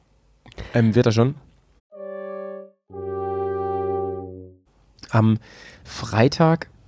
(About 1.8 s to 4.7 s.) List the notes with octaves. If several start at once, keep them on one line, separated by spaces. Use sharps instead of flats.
G3 C#5 D5
F#2 G4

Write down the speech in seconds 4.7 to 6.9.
Am Freitag